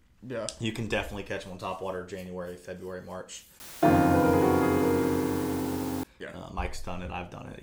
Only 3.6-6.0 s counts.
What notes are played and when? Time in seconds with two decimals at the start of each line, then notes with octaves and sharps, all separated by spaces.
3.82 F#1 F2 D#3 F4
4.14 B4
4.24 A#4
4.33 G#4
4.42 F#4
4.62 G#4
4.82 A#4